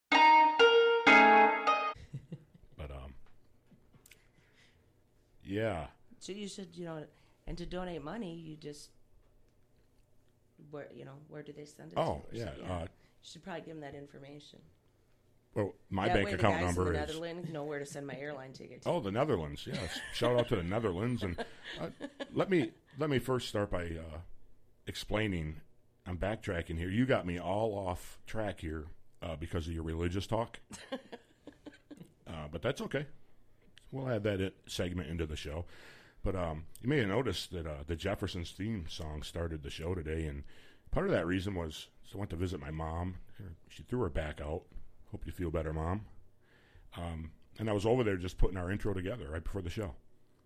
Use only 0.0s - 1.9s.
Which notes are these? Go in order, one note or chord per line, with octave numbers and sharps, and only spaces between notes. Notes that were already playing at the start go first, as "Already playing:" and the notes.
D#4 A#5
A#4
A3 C#4 D#4 G#4
D#5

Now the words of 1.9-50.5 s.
but, um, yeah. So you should, you know, and to donate money, you just where you know where do they send it? Oh, to? yeah. So, Uh, you should probably give them that information. well, my that bank way account the guys number in the is. Netherlands know where to send my airline ticket. To. Oh, the Netherlands. Yes. Shout out to the Netherlands. And uh, let me let me first start by uh, explaining. I'm backtracking here. You got me all off track here uh, because of your religious talk. uh, but that's okay. We'll add that in, segment into the show. But um, you may have noticed that uh, the Jeffersons theme song started the show today, and part of that reason was so I went to visit my mom. She threw her back out. Hope you feel better, mom. Um, and I was over there just putting our intro together right before the show.